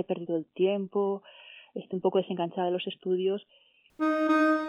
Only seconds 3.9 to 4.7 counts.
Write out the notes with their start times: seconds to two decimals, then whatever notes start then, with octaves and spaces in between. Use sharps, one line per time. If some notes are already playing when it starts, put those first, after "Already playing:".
4.00 D#4
4.29 D#4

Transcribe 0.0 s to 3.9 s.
He perdido el tiempo, estoy un poco desenganchada de los estudios.